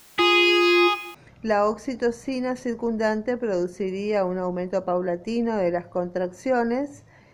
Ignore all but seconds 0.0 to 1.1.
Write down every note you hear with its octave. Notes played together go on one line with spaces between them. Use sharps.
F4 G#4